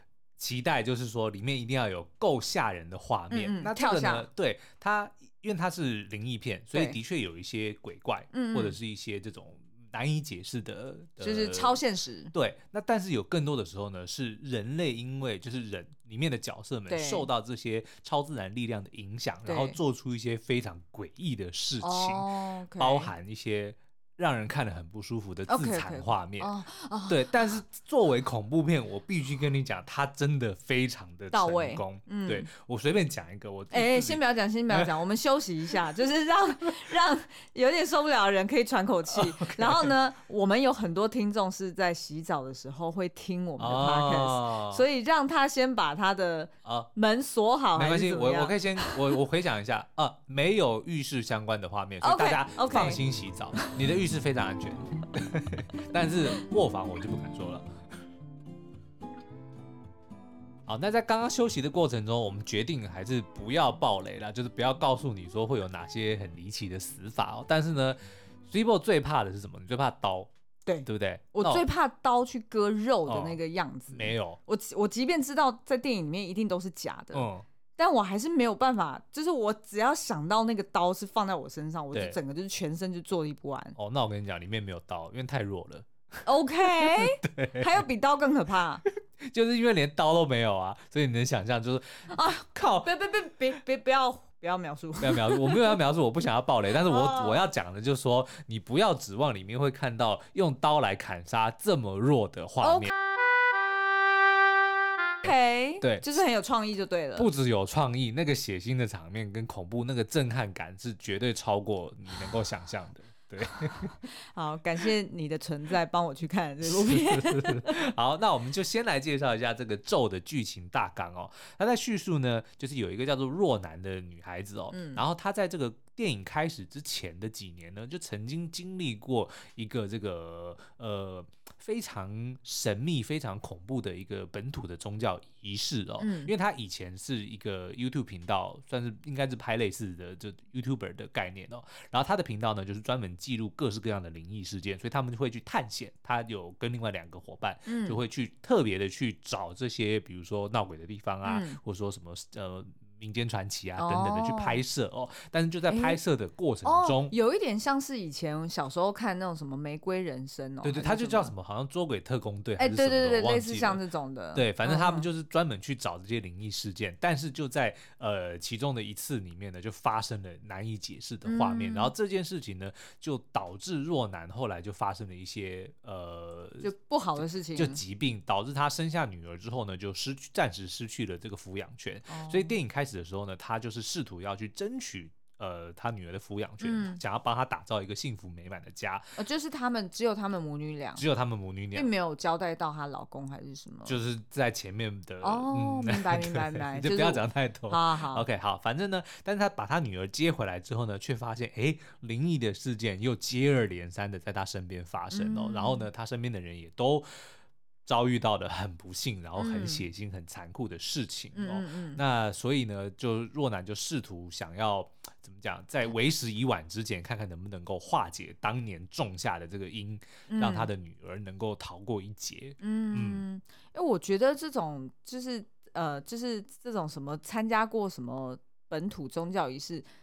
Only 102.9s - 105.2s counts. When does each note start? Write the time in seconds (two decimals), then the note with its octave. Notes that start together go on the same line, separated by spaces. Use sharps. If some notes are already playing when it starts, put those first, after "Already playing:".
Already playing: G4
103.17 B4
103.53 G4
104.98 F4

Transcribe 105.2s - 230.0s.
OK，对，就是很有创意就对了。不只有创意，那个血腥的场面跟恐怖那个震撼感是绝对超过你能够想象的。对，好，感谢你的存在，帮我去看这部片。好，那我们就先来介绍一下这个咒的剧情大纲哦。他在叙述呢，就是有一个叫做若男的女孩子哦，嗯，然后她在这个。电影开始之前的几年呢，就曾经经历过一个这个呃非常神秘、非常恐怖的一个本土的宗教仪式哦。嗯，因为他以前是一个 YouTube 频道，算是应该是拍类似的就 YouTuber 的概念哦。然后他的频道呢，就是专门记录各式各样的灵异事件，所以他们就会去探险。他有跟另外两个伙伴，就会去特别的去找这些，比如说闹鬼的地方啊，嗯、或者说什么呃。民间传奇啊等等的去拍摄哦，哦，但是就在拍摄的过程中，哦，有一点像是以前小时候看那种什么《玫瑰人生》哦，对对，他就叫什么，好像捉鬼特工队，哎，对对对，类似像这种的，对，反正他们就是专门去找这些灵异事件，嗯，但是就在呃其中的一次里面呢，就发生了难以解释的画面，嗯，然后这件事情呢，就导致若男后来就发生了一些呃就不好的事情，就疾病导致他生下女儿之后呢，就失去暂时失去了这个抚养权，哦，所以电影开始的时候呢，他就是试图要去争取呃他女儿的抚养权，嗯、想要帮他打造一个幸福美满的家。呃，就是他们只有他们母女俩，只有他们母女俩，并没有交代到她老公还是什么。就是在前面的哦，嗯、明白 明白明白， 就不要讲太多。好好，OK，好，反正呢，但是他把他女儿接回来之后呢，却发现哎，灵异的事件又接二连三的在他身边发生哦，嗯、然后呢，他身边的人也都。遭遇到的很不幸，然后很血腥、嗯、很残酷的事情哦。嗯嗯、那所以呢，就若男就试图想要怎么讲，在为时已晚之前，看看能不能够化解当年种下的这个因，嗯、让他的女儿能够逃过一劫。嗯，因为、嗯、我觉得这种就是呃，就是这种什么参加过什么本土宗教仪式，